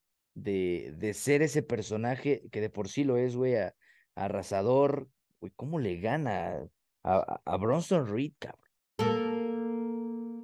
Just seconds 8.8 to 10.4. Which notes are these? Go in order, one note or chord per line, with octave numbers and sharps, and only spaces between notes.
A#3 A4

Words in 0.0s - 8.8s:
de, de ser ese personaje que de por sí lo es, güey, arrasador. Güey, ¿cómo le gana a, a, Bronson Reed, cabrón?